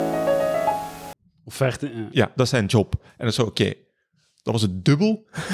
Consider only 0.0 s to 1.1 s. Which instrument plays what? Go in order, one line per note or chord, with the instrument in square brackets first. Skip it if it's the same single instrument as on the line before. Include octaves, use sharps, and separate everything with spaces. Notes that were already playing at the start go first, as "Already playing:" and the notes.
Already playing: [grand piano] E3 A3 C#4 F#4 [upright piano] C#5 D#5
[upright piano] D#5
C#5
D#5
E5
G#5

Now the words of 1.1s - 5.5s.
Offerte, ja. Ja, dat is zijn job. En dan zo, oké, dat was het dubbel